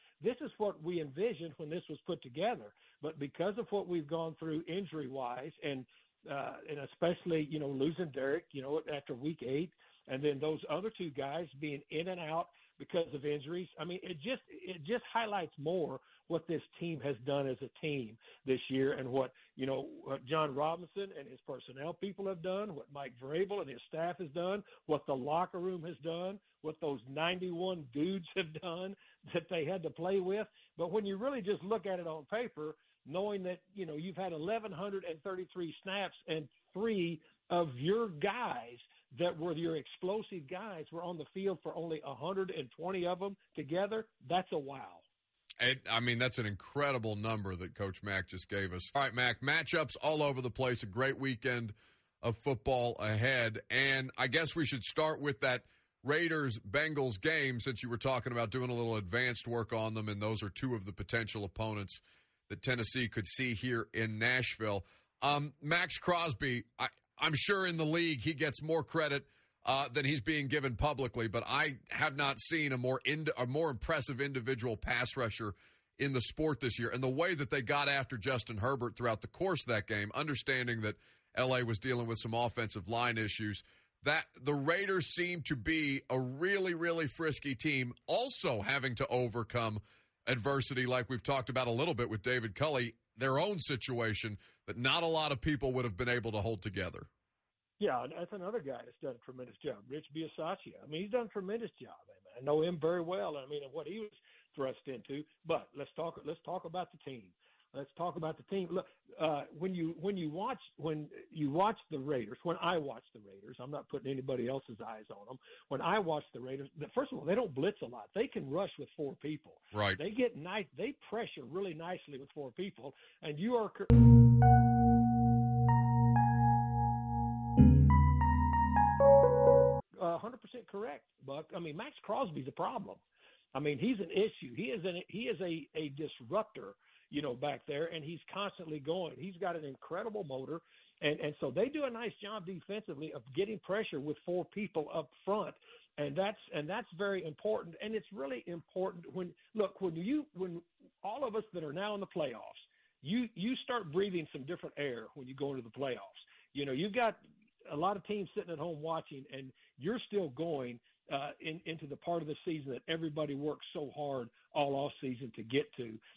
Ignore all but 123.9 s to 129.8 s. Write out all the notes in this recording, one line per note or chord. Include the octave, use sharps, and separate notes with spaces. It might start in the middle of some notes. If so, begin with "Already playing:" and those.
Already playing: C#2 B2 A#3 A#4
F#5
A#5
G#5
D#2 C#3 G#3 B3
B5
A#5
A#5
G#5
C#5
B4
B4